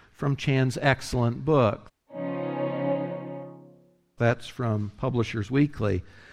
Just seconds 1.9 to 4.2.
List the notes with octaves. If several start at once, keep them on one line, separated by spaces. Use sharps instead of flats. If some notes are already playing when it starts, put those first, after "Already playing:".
C#3 F3 B3 C#4 D#4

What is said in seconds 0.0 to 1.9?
from Chan's excellent book.